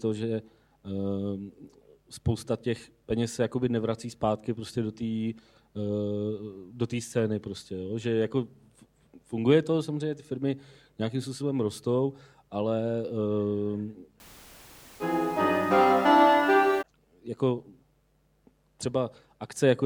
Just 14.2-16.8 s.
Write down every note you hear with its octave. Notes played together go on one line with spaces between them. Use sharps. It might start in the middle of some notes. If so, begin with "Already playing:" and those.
E3 F3 C4 G#4
G2 F#3 D4 D#4 D#5 A#5
G3 C4 F5
D4 E4
G4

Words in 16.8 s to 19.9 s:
jako třeba akce, jako